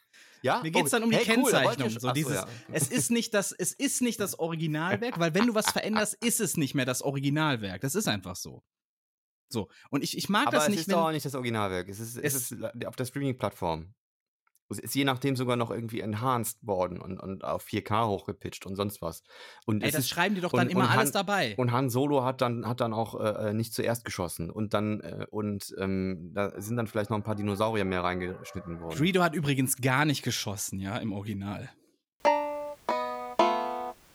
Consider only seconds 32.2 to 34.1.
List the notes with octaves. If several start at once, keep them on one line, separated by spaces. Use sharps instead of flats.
D4 A#5
B3 D#5
A3 B3 F4